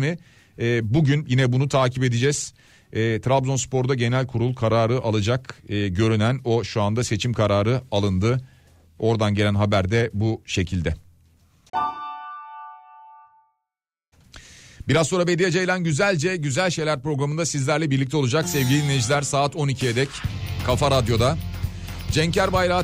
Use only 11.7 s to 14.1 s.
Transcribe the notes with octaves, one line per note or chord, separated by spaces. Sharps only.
F#5 A5 D6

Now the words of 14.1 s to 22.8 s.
Biraz sonra Bediye Ceylan Güzelce Güzel Şeyler programında sizlerle birlikte olacak sevgili dinleyiciler saat 12'ye dek Kafa Radyo'da. Cenker Bayrak'a